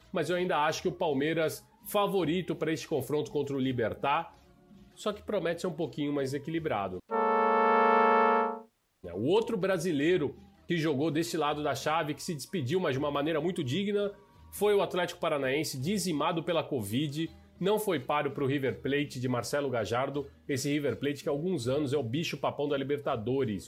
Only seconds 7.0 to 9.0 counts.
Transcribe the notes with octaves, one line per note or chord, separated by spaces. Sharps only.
G#3 A#3 A4 C#5